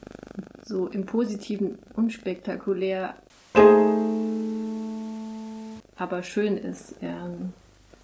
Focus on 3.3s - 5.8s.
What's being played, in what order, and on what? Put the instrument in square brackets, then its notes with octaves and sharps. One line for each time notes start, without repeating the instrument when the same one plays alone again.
[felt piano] A3 E7 [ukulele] D#4 G#4 C5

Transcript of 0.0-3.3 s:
so im Positiven unspektakulär,